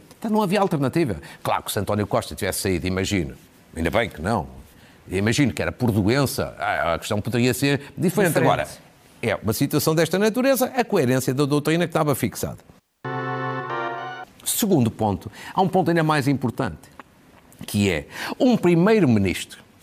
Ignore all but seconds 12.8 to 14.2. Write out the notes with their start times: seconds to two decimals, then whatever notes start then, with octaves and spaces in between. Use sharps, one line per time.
13.05 C3 F#4 A4
13.70 F4 A#4 D5 G5
13.98 F#5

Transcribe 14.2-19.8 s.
Segundo ponto, há um ponto ainda mais importante, que é um primeiro-ministro